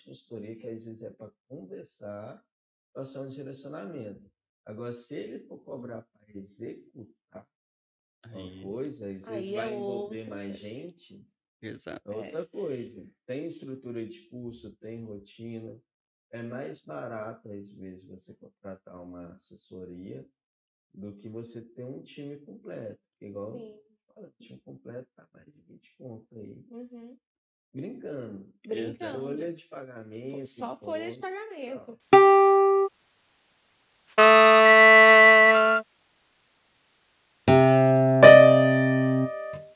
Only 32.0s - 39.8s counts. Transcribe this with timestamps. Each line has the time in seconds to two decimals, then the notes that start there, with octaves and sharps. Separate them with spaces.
32.13 G4
34.18 A3 D#6
34.65 B6
35.54 F6
37.48 C3
38.23 D5 D#5